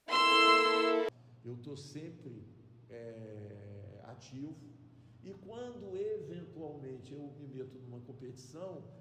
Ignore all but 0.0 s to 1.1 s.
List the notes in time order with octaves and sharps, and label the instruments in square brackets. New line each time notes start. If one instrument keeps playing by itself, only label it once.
[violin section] A#3 E4 A4 C6 E6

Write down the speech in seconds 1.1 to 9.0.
eu estou sempre é, ativo. E quando eventualmente eu me meto numa competição,